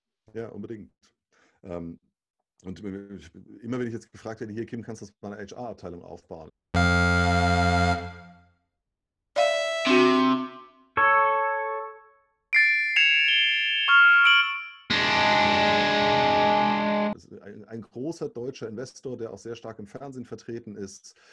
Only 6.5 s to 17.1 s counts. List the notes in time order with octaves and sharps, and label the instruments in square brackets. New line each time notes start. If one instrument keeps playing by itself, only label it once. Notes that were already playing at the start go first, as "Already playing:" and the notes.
[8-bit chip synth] F2 F5
[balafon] D5 F5 [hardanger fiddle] E5
[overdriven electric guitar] C3 [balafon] D4 F#4
[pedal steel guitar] A4 C#5
[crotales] A6 C7 D7
G#6 C7 C#7 E7 F7
G7
C#6 F6 F7
E6 D7 F#7
[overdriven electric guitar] G#3 D4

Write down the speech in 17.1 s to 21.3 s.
Das ein, ein, großer deutscher Investor, der auch sehr stark im Fernsehen vertreten ist